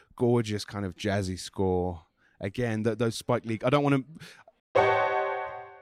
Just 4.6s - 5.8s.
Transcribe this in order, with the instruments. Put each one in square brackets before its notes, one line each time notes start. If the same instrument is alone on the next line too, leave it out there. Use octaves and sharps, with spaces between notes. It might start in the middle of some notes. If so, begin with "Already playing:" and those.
[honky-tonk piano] G4 C5 C#5 D#5 F#5 A5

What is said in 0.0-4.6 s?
gorgeous kind of jazzy score. Again, th- those Spike Lee, I don't want to